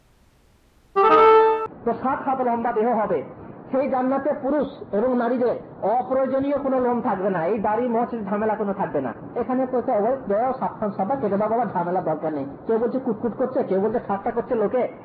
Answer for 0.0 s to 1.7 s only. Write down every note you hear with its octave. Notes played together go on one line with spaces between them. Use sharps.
G4
A4
D#4
A4